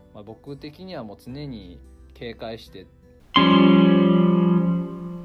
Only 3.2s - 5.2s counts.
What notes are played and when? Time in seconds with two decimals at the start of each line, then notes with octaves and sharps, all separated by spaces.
3.36 F3 G3 C#4 C6